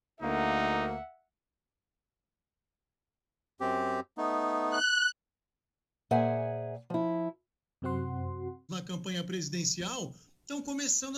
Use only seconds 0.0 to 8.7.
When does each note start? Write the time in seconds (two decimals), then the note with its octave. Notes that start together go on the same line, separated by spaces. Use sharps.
0.22 D2 A#3 D#4 E5 F#5
3.61 F#2 C4 G4
4.18 A3 B3 D#4
4.70 F#6
6.11 A#2 G#4 C5 E5 F#5 G#5
6.90 F3 E4
7.82 F#2 C3 C4 F#4 F#5 C6